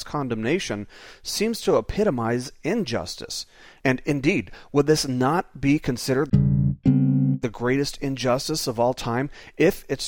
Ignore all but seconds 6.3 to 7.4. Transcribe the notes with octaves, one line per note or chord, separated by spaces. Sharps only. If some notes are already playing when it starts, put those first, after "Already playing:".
E1 C#3 G3
C#3 G3 B3 C4